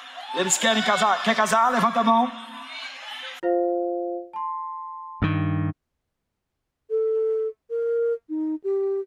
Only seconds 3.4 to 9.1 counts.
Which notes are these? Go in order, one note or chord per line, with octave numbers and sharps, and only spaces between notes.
F4 C5 F5
A5 C6
G2 D#3
A4
A#4
D#4
G4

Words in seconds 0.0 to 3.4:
Eles querem casar. Quer casar? Levanta a mão.